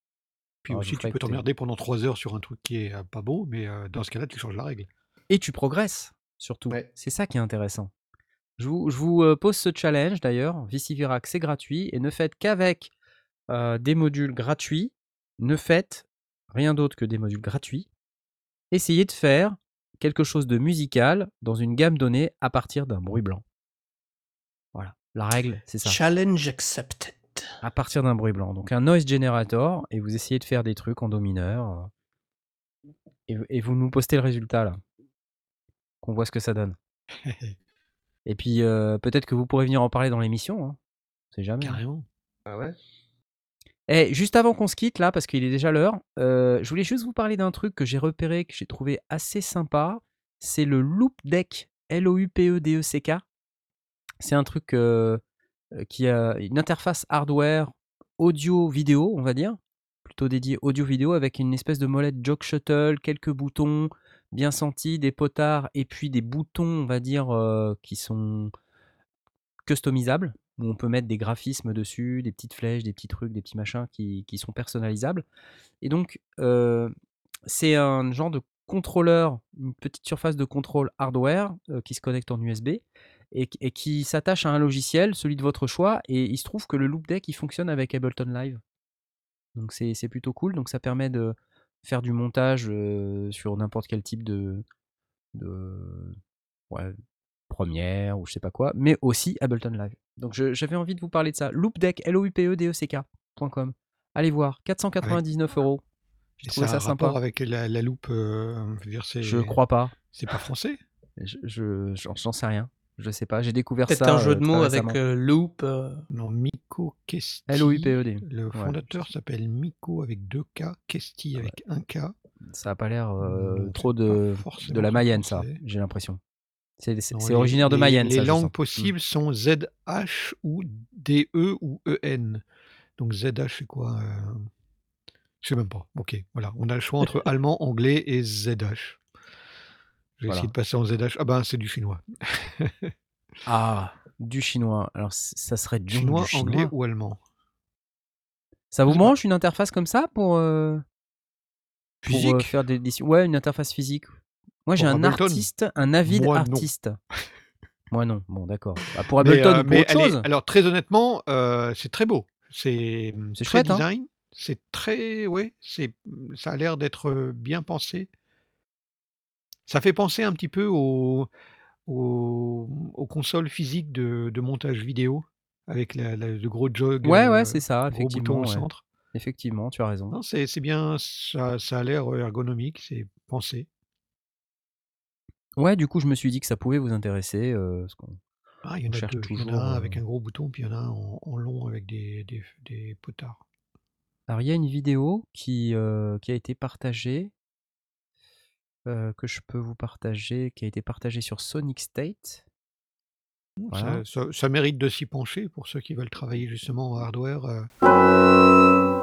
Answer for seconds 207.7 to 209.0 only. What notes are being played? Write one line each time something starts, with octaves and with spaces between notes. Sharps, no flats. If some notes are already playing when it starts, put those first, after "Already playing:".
F#2 C4 C#4 B4 E6